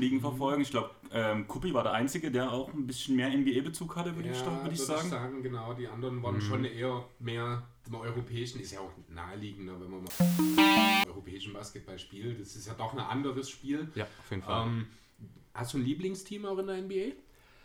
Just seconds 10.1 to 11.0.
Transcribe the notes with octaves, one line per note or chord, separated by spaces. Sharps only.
F3
D#4
G3 D#4
A3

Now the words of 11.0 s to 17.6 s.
europäischen Basketball spielt. Das ist ja doch ein anderes Spiel. Ja, auf jeden Fall. Ähm, hast du ein Lieblingsteam auch in der NBA?